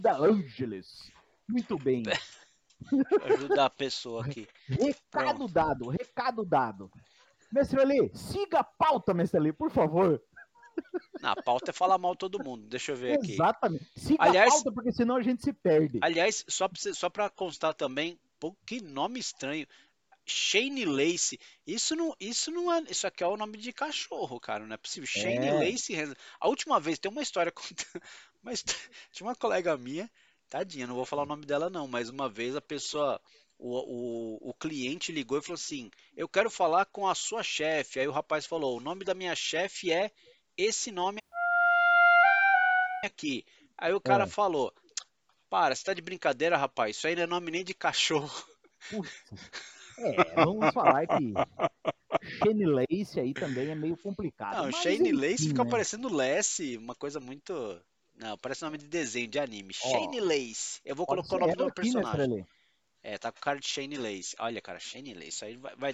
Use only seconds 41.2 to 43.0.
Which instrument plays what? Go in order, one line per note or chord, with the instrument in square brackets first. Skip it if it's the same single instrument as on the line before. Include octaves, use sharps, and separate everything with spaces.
[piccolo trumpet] F5
G5
F#5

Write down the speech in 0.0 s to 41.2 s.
da Ângeles. Muito bem. Ajudar a pessoa aqui. Recado dado, recado dado. Mestre Ale, siga a pauta, mestre Ale, por favor. Na pauta é falar mal todo mundo. Deixa eu ver aqui. Exatamente. Siga Aliás- a pauta, porque senão a gente se perde. Aliás, só pra, só pra constar também, pô, que nome estranho. Shane Lace. Isso não, isso não é. Isso aqui é o nome de cachorro, cara. Não é possível. Shane É. Lace. A última vez, tem uma história. histó- Tinha uma colega minha, tadinha, não vou falar o nome dela não, mas uma vez a pessoa. O, o, o cliente ligou e falou assim: Eu quero falar com a sua chefe. Aí o rapaz falou: O nome da minha chefe é esse nome